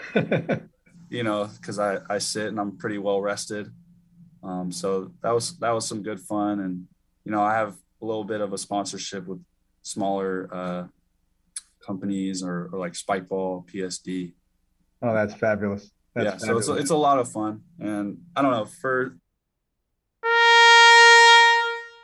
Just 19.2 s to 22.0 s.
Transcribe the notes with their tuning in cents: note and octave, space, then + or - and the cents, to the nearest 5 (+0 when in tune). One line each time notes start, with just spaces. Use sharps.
A#4 +0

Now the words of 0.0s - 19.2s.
and, you know, cause I, I sit and I'm pretty well rested. Um, so that was, that was some good fun. And, you know, I have a little bit of a sponsorship with smaller, uh, companies or, or like Spikeball, PSD. Oh, that's fabulous. That's yeah, so it's a, it's a lot of fun, and I don't know for